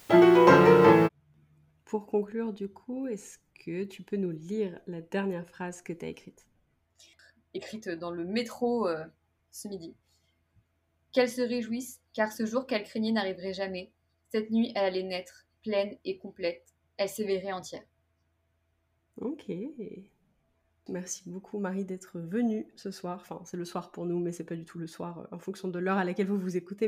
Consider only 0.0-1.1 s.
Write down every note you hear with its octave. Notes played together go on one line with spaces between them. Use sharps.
A#2 F3 E4
F#4
B4
F#2 D3 F3 C5
A#4
A2 E3 A4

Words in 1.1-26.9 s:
Pour conclure, du coup, est-ce que tu peux nous lire la dernière phrase que tu as écrite? Écrite dans le métro euh, ce midi. Qu'elle se réjouisse, car ce jour qu'elle craignait n'arriverait jamais. Cette nuit, elle allait naître, pleine et complète. Elle s'éveillerait entière. Ok. Merci beaucoup Marie d'être venue ce soir. Enfin, c'est le soir pour nous, mais c'est pas du tout le soir euh, en fonction de l'heure à laquelle vous vous écoutez.